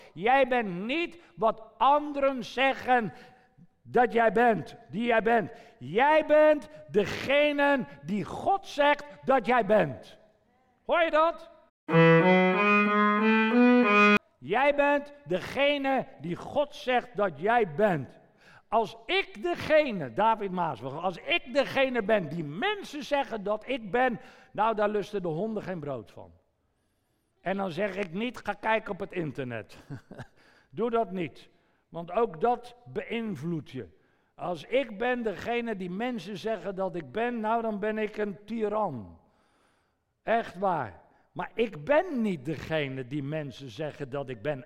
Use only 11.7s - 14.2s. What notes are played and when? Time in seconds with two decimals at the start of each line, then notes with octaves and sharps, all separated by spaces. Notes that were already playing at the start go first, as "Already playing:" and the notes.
11.91 E3
12.23 F#3
12.55 G#3
12.88 G#3
13.21 A3
13.54 B3
13.86 G#3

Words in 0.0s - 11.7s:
Jij bent niet wat anderen zeggen dat jij bent, die jij bent. Jij bent degene die God zegt dat jij bent. Hoor je dat?